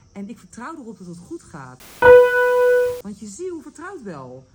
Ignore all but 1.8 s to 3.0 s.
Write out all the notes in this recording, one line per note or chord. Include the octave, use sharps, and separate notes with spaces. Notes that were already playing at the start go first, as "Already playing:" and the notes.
B4